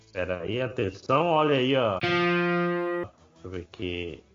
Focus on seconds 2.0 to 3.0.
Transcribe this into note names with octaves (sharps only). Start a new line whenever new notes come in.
F3